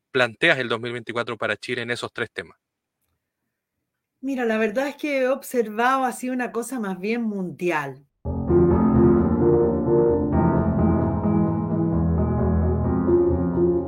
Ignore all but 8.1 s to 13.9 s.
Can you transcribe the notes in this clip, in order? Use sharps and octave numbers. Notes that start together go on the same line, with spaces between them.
F1
F2 D3 F3
F1
F2 D3 F3
D#2
D3 F3 A#3 D4
D#2
D3 F3 A#3 D4
F1
F2 C3 E3 G#3
F1
F2 C3 E3 G#3
G#2
E3 G#3
G#2
E3 G#3
E2
B2 G#3
E2
B2 G#3
F2
C#3 F3
F2
C#3 F3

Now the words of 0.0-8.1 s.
planteas el 2024 para Chile en esos tres temas? Mira, la verdad es que he observado así una cosa más bien mundial.